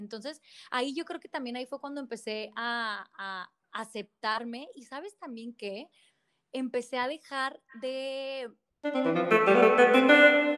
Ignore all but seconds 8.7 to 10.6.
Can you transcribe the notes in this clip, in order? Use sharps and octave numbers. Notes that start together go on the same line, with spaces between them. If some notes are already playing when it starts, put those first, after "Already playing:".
D4
C4
E3
F3
A3
G3
B3
A3
B3
C4
D4